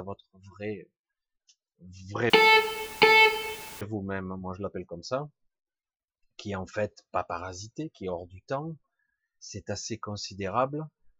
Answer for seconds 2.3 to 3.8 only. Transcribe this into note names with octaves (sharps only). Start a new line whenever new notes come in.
A4
A4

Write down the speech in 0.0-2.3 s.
à votre vrai, vrai